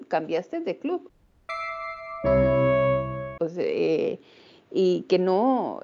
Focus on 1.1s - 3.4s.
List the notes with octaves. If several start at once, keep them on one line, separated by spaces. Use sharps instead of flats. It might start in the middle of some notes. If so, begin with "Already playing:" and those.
E5 D6 C7
C2 C3 E4 C#5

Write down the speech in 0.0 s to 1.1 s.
cambiaste de club.